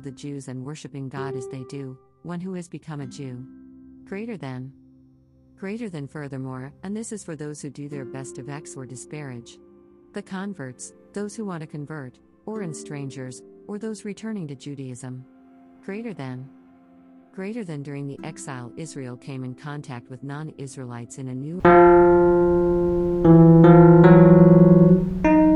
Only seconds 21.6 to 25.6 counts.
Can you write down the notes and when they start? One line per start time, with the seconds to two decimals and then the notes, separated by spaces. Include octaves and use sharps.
21.65 F3
23.25 E3
23.64 F3
24.04 F#3
25.25 D#4